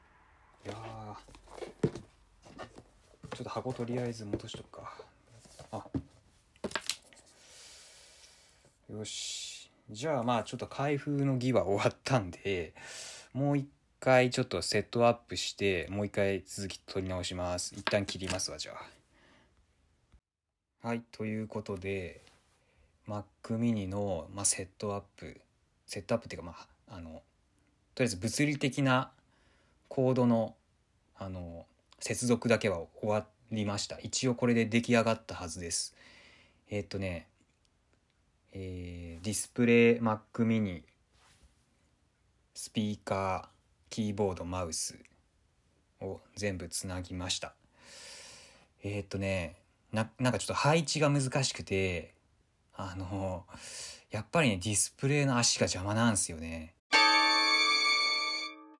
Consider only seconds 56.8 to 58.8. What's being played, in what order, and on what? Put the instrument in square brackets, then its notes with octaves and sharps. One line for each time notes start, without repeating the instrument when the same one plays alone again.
[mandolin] D#4 A4 C#5 [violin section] D6 C#7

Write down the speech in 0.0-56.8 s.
いやちょっと箱とりあえず戻しとくか。あ。よし。じゃあまあちょっと開封の儀は終わったんでもう一回ちょっとセットアップしてもう一回続き取り直します。一旦切りますわじゃあ。はいということで Mac mini の、まあ、セットアップ セットアップっていうかまああのとりあえず物理的なコードのあの接続だけは終わりました。一応これで出来上がったはずです。えー、っとね えー、ディスプレイ Mac mini スピーカーキーボードマウスを全部つなぎました。えー、っとねななんかちょっと配置が難しくてあのやっぱりね、ディスプレイの足が邪魔なんですよね。